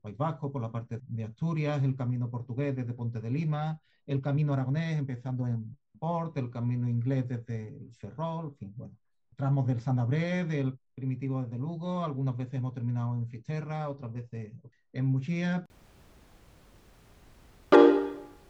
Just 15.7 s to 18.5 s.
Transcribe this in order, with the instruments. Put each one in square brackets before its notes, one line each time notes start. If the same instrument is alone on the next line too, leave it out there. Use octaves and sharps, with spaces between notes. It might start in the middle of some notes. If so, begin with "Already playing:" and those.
[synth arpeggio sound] D4 F4 G4 A#4 G#5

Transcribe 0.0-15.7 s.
País Vasco, por la parte de Asturias, el camino portugués desde Ponte de Lima, el camino aragonés empezando en Port, el camino inglés desde el Ferrol, en fin, bueno, tramos del Sandabré, del primitivo desde Lugo, algunas veces hemos terminado en Fisterra, otras veces en Muchía.